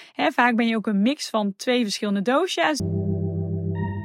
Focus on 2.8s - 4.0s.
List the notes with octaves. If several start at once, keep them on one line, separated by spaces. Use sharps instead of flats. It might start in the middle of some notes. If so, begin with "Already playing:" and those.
Already playing: G2 E3 G3
A#5